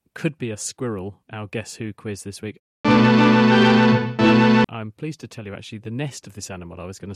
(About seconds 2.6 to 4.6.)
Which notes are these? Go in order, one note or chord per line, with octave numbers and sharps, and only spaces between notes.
B2 A3 D4
D4
G4
B2 A3 E4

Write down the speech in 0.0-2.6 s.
could be a squirrel, our Guess Who quiz this week.